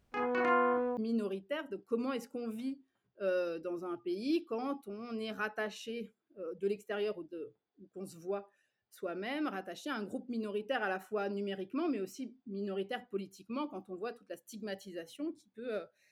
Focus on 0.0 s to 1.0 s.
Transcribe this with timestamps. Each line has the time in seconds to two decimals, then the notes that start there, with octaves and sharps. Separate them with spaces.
0.14 B3 G#4
0.35 F#4
0.45 F4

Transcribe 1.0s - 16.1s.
minoritaire de comment est-ce qu'on vit euh, dans un pays quand on est rattaché de l'extérieur ou, ou qu'on se voit soi-même rattaché à un groupe minoritaire à la fois numériquement, mais aussi minoritaire politiquement, quand on voit toute la stigmatisation qui peut euh,